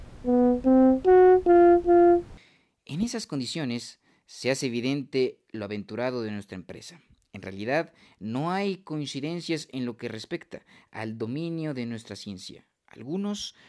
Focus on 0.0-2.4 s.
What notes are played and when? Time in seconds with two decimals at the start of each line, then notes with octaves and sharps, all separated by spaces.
0.26 B3
0.65 C4
1.06 F#4
1.46 F4
1.87 F4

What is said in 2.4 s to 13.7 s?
En esas condiciones se hace evidente lo aventurado de nuestra empresa. En realidad, no hay coincidencias en lo que respecta al dominio de nuestra ciencia. Algunos,